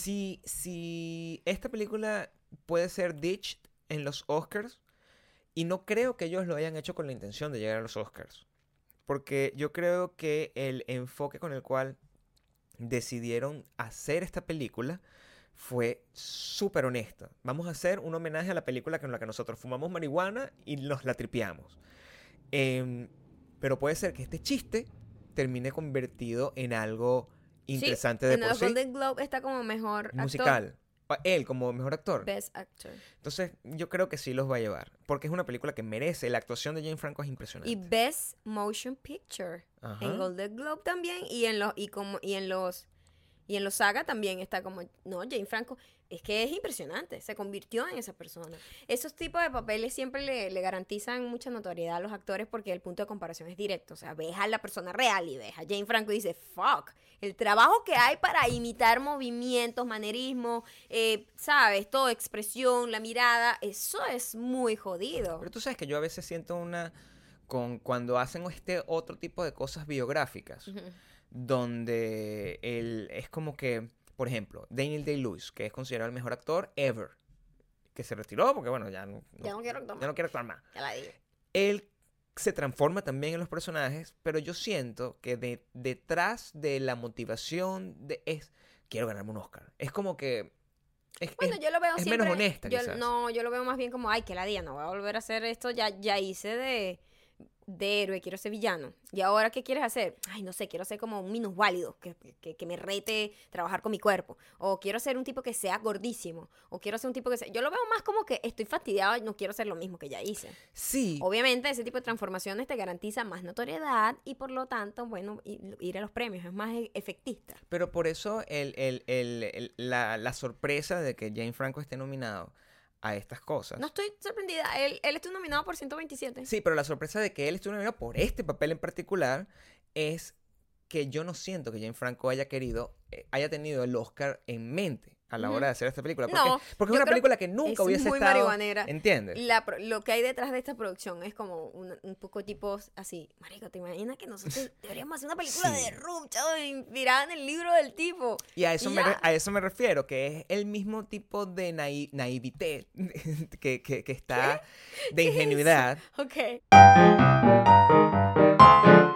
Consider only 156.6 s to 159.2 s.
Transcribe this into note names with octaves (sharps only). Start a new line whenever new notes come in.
G2 G5
F3 G#3
C2
A#2 G3
G2 A#5
D#3 G#3
G2
D#3 G3
D2 C6
D3 F3 G#3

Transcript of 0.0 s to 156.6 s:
Si, si esta película puede ser ditched en los Oscars, y no creo que ellos lo hayan hecho con la intención de llegar a los Oscars, porque yo creo que el enfoque con el cual decidieron hacer esta película fue súper honesto. Vamos a hacer un homenaje a la película con la que nosotros fumamos marihuana y nos la tripiamos. Em, pero puede ser que este chiste termine convertido en algo interesante sí, de en por el sí. Golden Globe está como mejor musical. Él como mejor actor. Best Actor. Entonces, yo creo que sí los va a llevar. Porque es una película que merece. La actuación de Jane Franco es impresionante. Y Best Motion Picture. Ajá. En Golden Globe también. Y en los, y como, y en los. Y en los saga también está como. No, Jane Franco. Es que es impresionante. Se convirtió en esa persona. Esos tipos de papeles siempre le, le garantizan mucha notoriedad a los actores porque el punto de comparación es directo. O sea, ves a la persona real y ves a Jane Franco y dices, fuck. El trabajo que hay para imitar movimientos, manerismo, eh, ¿sabes? Todo, expresión, la mirada. Eso es muy jodido. Pero tú sabes que yo a veces siento una... Con, cuando hacen este otro tipo de cosas biográficas, donde el, es como que, por ejemplo, Daniel Day-Lewis, que es considerado el mejor actor ever, que se retiró porque, bueno, ya no, Ya no quiero actuar ya no más. quiere actuar más. Ya la dije. él se transforma también en los personajes, pero yo siento que de- detrás de la motivación de es quiero ganarme un Oscar. Es como que es, Bueno, es- yo lo veo es siempre. menos honesta, yo-. No, yo lo veo más bien como, ay, que la día, no voy a volver a hacer esto, ya, ya hice de, de héroe, quiero ser villano. ¿Y ahora qué quieres hacer? Ay, no sé, quiero ser como un minusválido, que, que, que me rete trabajar con mi cuerpo. O quiero ser un tipo que sea gordísimo. O quiero ser un tipo que sea... Yo lo veo más como que estoy fastidiado y no quiero ser lo mismo que ya hice. Sí, Obviamente, ese tipo de transformaciones te garantiza más notoriedad y por lo tanto, bueno, ir a los premios es más e- efectista. pero por eso el, el- el- el- la, la sorpresa de que Jane Franco esté nominado a estas cosas. No estoy sorprendida. Él, él estuvo nominado por 127. Sí, pero la sorpresa de que él esté nominado por este papel en particular es que yo no siento que Jane Franco haya querido, eh, haya tenido el Oscar en mente a la hora de hacer esta película. Porque, No, porque es una película que nunca es hubiese muy estado. marihuanera. ¿Entiendes? La lo que hay detrás de esta producción es como un, un poco tipo así. Marico, ¿te imaginas que nosotros deberíamos hacer una película Sí. de chavo, inspirada en el libro del tipo? Y a eso, me, re- a eso me refiero, que es el mismo tipo de nai naivete que, que- que está, de ingenuidad, Ok.